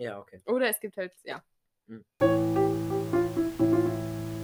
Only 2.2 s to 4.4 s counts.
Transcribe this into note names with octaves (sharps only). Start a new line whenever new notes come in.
A2 E3 C#5
G4
G4
F4
E4
A2 E3 E4
F4
E4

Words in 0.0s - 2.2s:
ja, okay. Oder es gibt halt, ja. Hm.